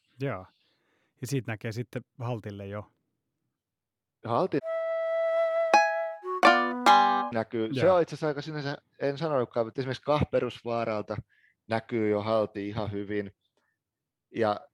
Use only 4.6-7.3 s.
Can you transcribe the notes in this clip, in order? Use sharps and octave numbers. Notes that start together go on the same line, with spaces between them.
E5
G#5
F#4
B3 F4 D5 F#5
G3 G#5 C6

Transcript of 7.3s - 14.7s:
näkyy, Joo. se on itse asiassa aika sinänsä, en sanonutkaan, mutta esimerkiksi Kahperusvaaralta näkyy jo Halti ihan hyvin. Ja